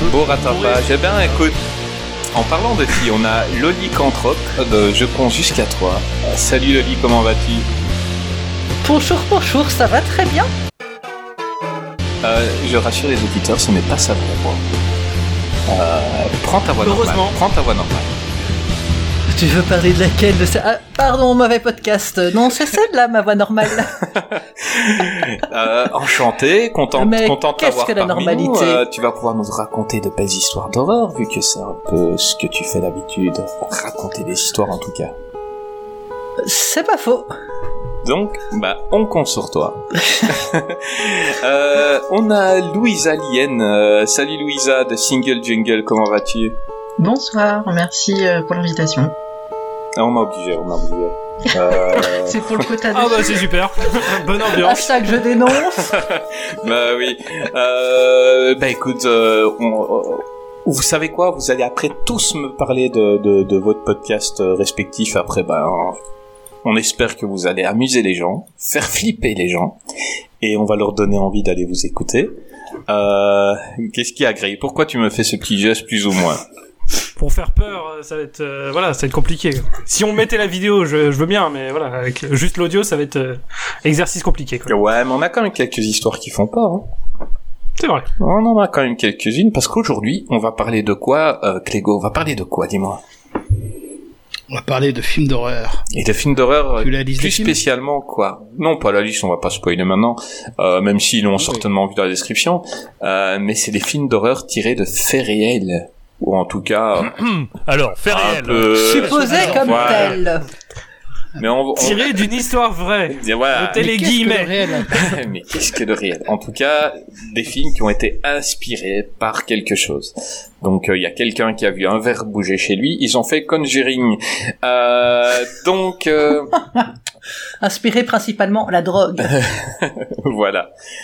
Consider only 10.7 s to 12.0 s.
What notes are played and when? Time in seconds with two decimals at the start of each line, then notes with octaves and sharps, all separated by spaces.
10.80 A3
11.03 A#3 F#4
11.38 G#3 E4 A4 B5
11.61 D#3 C#4 G#4